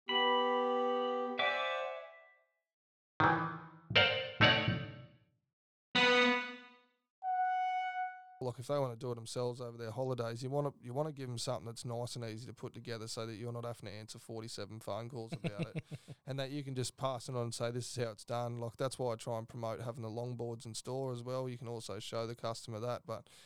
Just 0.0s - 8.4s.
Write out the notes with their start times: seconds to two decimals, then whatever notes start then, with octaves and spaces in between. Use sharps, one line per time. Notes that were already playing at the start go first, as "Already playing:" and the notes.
0.09 B3 G4 B5
1.39 C5 D5 E5 F#5 G#5 D6
3.20 D#3 E3
3.96 A#4 C5 D5 F5 F#5
4.41 A3 D#4 C#5 D5 F#5
5.96 B3
7.24 F#5